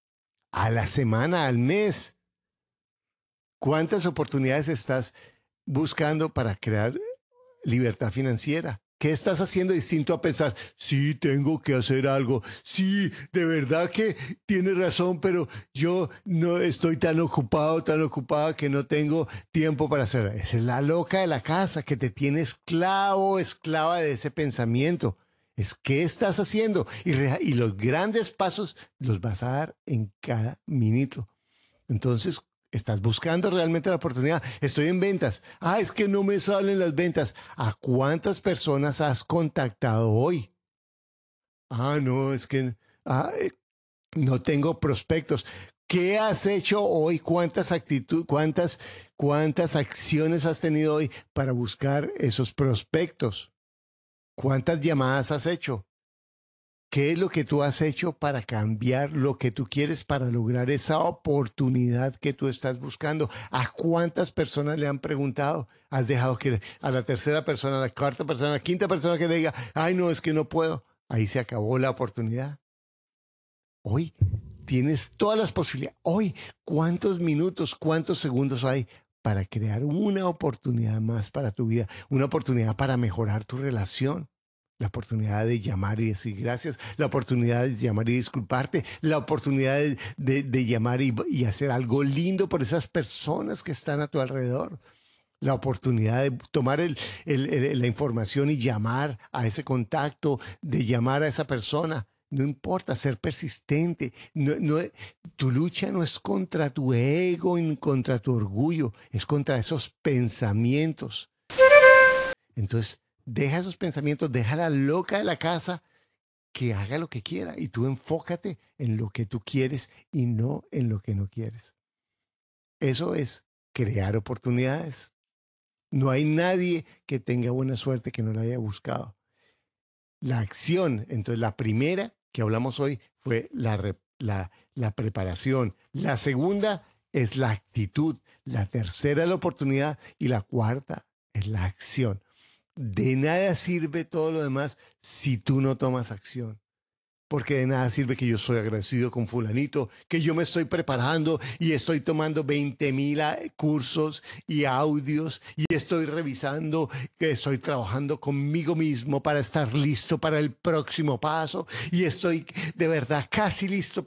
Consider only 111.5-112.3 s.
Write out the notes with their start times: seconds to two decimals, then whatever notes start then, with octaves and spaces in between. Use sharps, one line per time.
111.58 C5
111.70 D5
111.81 C5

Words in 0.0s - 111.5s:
A la semana, al mes. ¿Cuántas oportunidades estás buscando para crear libertad financiera? ¿Qué estás haciendo distinto a pensar, sí, tengo que hacer algo? Sí, de verdad que tienes razón, pero yo no estoy tan ocupado, tan ocupada que no tengo tiempo para hacerlo. es la loca de la casa que te tiene esclavo, esclava de ese pensamiento. Es qué estás haciendo y, y los grandes pasos los vas a dar en cada minuto. Entonces, ¿Estás buscando realmente la oportunidad? Estoy en ventas. Ah, es que no me salen las ventas. ¿A cuántas personas has contactado hoy? Ah, no, es que ah, eh, no tengo prospectos. ¿Qué has hecho hoy? ¿Cuántas actitudes, cuántas, cuántas acciones has tenido hoy para buscar esos prospectos? ¿Cuántas llamadas has hecho? ¿Qué es lo que tú has hecho para cambiar lo que tú quieres para lograr esa oportunidad que tú estás buscando? ¿A cuántas personas le han preguntado? ¿Has dejado que a la tercera persona, a la cuarta persona, a la quinta persona que diga, ay, no, es que no puedo? Ahí se acabó la oportunidad. Hoy tienes todas las posibilidades. Hoy, ¿cuántos minutos, cuántos segundos hay para crear una oportunidad más para tu vida? Una oportunidad para mejorar tu relación la oportunidad de llamar y decir gracias, la oportunidad de llamar y disculparte, la oportunidad de, llamar y, hacer algo lindo por esas personas que están a tu alrededor, la oportunidad de tomar la información y llamar a ese contacto, de llamar a esa persona. No importa, ser persistente. No, tu lucha no es contra tu ego, ni contra tu orgullo, es contra esos pensamientos.